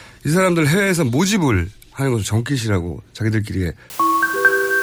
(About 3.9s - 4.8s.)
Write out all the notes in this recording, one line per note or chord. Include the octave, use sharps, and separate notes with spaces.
E4 C#6
G6
G4 B4
G6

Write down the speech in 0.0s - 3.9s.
이 사람들 해외에서 모집을 하는 것을 정킷이라고 자기들끼리